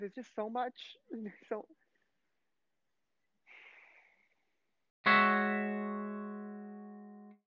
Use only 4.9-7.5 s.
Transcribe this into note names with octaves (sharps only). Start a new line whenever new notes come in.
G#3 F#4 C#5 E5